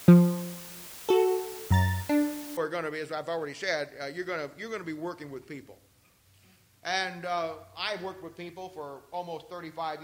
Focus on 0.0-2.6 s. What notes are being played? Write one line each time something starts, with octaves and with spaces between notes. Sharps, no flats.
F3
F#4 A4
F#2 A#5 A6
D4